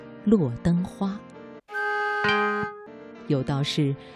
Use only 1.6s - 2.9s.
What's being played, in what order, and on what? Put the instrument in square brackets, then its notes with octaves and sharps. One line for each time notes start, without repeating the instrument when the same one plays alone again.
[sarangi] G#4 [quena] G6
[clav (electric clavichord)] G#3 G5